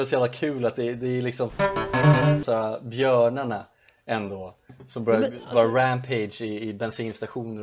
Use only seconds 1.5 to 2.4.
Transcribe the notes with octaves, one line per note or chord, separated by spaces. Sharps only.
G3
A2
B2
D3
B2
D3